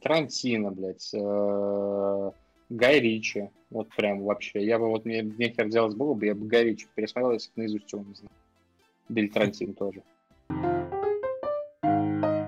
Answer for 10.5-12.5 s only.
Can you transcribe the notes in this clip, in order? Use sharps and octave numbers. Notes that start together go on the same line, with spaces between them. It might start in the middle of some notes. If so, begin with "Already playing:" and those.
Already playing: F2 C3 D#3
F4
G4
G#4
C5
D5
G#2 D#3 F5
D#5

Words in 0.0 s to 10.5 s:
Тарантино, блядь, э, Гай Ричи. Вот прям вообще. Я бы вот, мне нехер делать было бы, я бы Гай Ричи пересмотрел, если бы наизусть его не знаю. Билли Тарантино тоже.